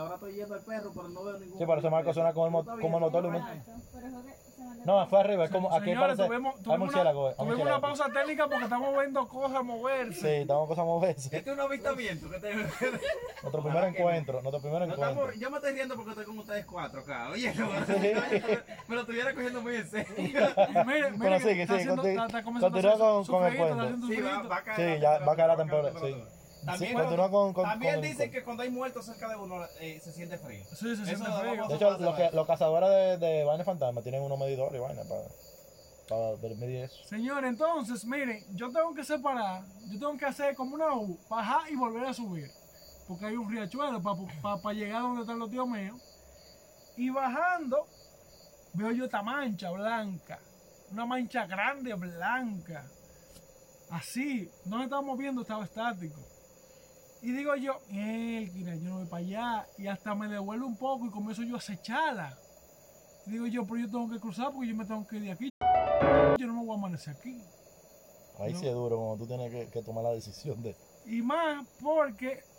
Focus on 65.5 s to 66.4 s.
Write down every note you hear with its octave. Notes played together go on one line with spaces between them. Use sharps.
F#5
E5
D5
D2 C#3 E3 A3 D4 C#5
D5